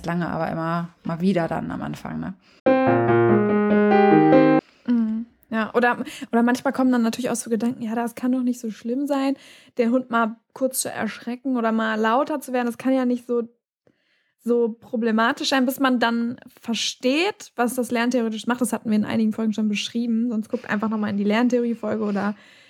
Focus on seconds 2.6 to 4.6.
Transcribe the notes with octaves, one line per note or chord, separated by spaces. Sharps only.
C4
A#2
A#2
G#3
G#3
G#3
G4
D#3
C4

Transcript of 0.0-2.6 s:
lange, aber immer mal wieder dann am Anfang, ne?